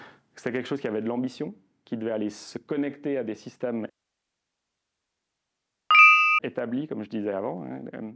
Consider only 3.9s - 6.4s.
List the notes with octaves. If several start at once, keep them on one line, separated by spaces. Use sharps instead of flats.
D#6 D7 E7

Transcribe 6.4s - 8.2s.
établis, comme je disais avant. Hein.